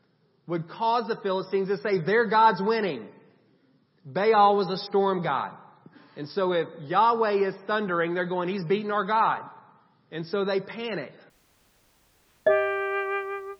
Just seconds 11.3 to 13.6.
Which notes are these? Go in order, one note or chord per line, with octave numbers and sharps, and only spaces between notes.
G4 D#5